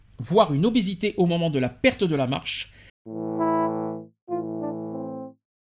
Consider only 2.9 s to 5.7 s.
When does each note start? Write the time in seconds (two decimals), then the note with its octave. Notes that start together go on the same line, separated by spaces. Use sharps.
3.07 A2 E3
3.37 E4
4.29 A2 E3 F4
4.59 D4
4.90 C4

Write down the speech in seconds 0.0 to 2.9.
voire une obésité au moment de la perte de la marche,